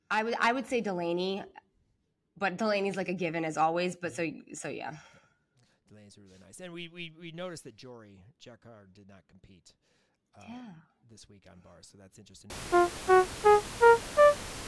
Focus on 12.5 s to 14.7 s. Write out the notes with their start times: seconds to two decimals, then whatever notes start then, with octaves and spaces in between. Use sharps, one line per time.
12.73 F4
13.09 F#4
13.45 G#4
13.82 A#4
14.18 D5